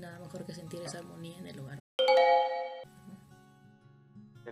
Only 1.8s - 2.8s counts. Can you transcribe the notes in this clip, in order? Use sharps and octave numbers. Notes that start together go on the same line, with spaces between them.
C5
G#5
F5